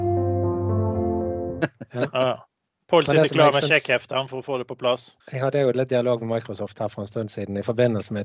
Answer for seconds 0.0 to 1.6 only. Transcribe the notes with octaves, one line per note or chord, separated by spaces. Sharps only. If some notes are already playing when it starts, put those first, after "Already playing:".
Already playing: G2 F4
C4
G2 F3
A3
F2
F4
C4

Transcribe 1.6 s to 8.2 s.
ja. Pål sitter klar med sjekkheftet for å få det på plass. Jeg hadde jo litt dialog med Microsoft her for en stund siden i forbindelse med